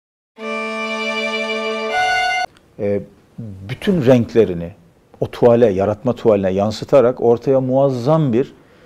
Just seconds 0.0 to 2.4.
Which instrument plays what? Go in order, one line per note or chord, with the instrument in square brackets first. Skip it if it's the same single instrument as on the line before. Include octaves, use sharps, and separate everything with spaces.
[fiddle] A3 D5
[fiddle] F5 F#6 [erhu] F#5